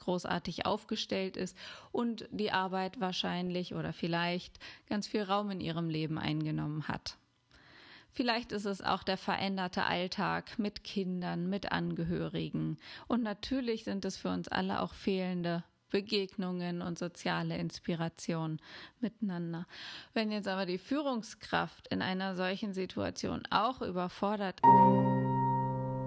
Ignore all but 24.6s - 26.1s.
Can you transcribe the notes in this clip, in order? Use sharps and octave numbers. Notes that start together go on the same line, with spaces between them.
C3 G3 A#5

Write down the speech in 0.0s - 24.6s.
großartig aufgestellt ist und die Arbeit wahrscheinlich oder vielleicht ganz viel Raum in ihrem Leben eingenommen hat. Vielleicht ist es auch der veränderte Alltag mit Kindern, mit Angehörigen. Und natürlich sind es für uns alle auch fehlende Begegnungen und soziale Inspiration miteinander. Wenn jetzt aber die Führungskraft in einer solchen Situation auch überfordert